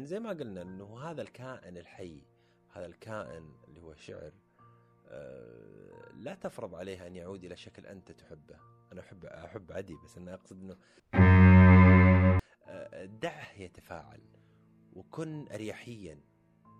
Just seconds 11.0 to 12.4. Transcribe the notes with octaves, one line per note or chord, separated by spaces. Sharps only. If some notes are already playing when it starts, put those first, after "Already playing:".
F#2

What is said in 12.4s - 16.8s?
آه، دعه يتفاعل. وكن اريحيا.